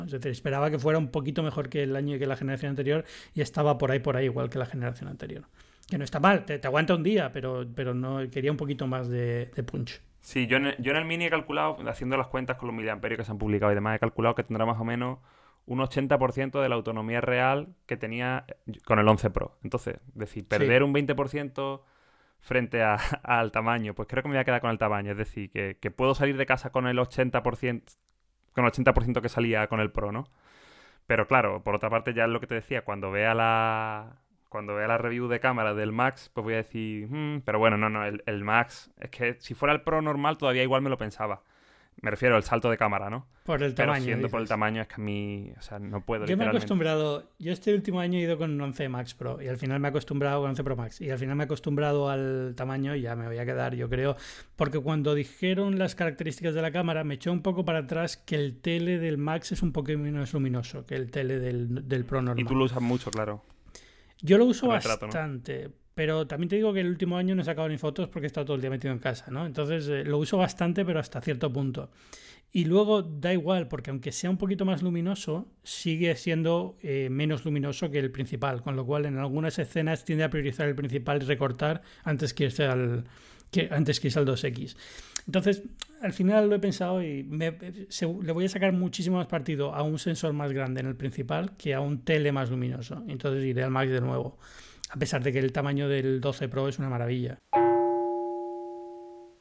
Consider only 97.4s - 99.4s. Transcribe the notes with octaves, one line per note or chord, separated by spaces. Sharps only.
F4 D5 G#5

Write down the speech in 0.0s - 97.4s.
Es decir, esperaba que fuera un poquito mejor que el año y que la generación anterior y estaba por ahí, por ahí, igual que la generación anterior. Que no está mal, te, aguanta un día, pero, pero no quería un poquito más de, punch. Sí, yo en, el, yo en el mini he calculado, haciendo las cuentas con los miliamperios que se han publicado y demás, he calculado que tendrá más o menos un 80% de la autonomía real que tenía con el 11 Pro. Entonces, decir, perder un 20% frente al tamaño, pues creo que me voy a quedar con el tamaño. Es decir, que, que puedo salir de casa con el 80%, con el 80% que salía con el Pro, ¿no? Pero claro, por otra parte, ya es lo que te decía, cuando vea la. Cuando vea la review de cámara del Max, pues voy a decir, hmm", pero bueno, no, no, el, el Max, es que si fuera el Pro normal todavía igual me lo pensaba. Me refiero al salto de cámara, ¿no? Por el tamaño. Pero siendo por el tamaño es que a mí, o sea, no puedo. Yo me he acostumbrado, yo este último año he ido con un 11 Max Pro y al final me he acostumbrado con 11 Pro Max y al final me he acostumbrado al tamaño y ya me voy a quedar, yo creo, porque cuando dijeron las características de la cámara me echó un poco para atrás que el tele del Max es un poco menos luminoso que el tele del, del Pro normal. Y tú lo usas mucho, claro. Yo lo uso bastante, pero también te digo que el último año no he sacado ni fotos porque he estado todo el día metido en casa, ¿no? Entonces eh, lo uso bastante, pero hasta cierto punto. Y luego da igual, porque aunque sea un poquito más luminoso, sigue siendo eh, menos luminoso que el principal, con lo cual en algunas escenas tiende a priorizar el principal y recortar antes que irse al, que, antes que irse al 2X. Entonces, al final lo he pensado y le voy a sacar muchísimo más partido a un sensor más grande en el principal que a un tele más luminoso. Entonces iré al Max de nuevo a pesar de que el tamaño del 12 Pro es una maravilla.